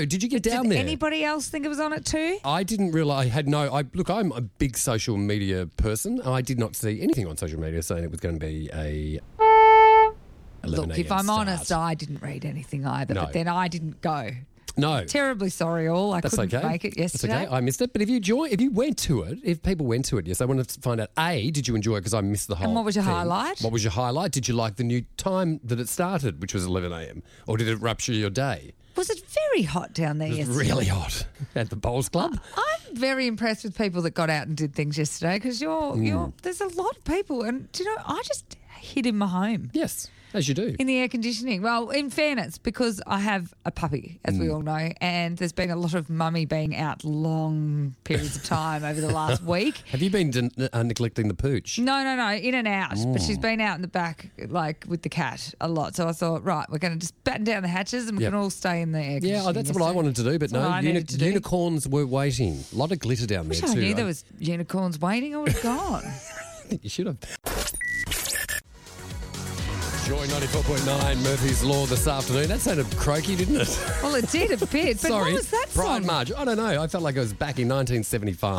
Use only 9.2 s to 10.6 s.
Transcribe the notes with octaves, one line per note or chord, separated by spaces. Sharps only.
A4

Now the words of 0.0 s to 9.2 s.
Did you get down Did there? anybody else think it was on it too? I didn't realize. I had no. I look. I'm a big social media person. I did not see anything on social media saying it was going to be a